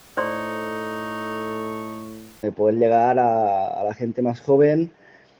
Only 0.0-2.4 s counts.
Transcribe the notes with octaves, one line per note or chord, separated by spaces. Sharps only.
A2 D#4 A4 C5 D5 C6 C#6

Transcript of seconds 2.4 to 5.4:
Eh, poder llegar a, a, la gente más joven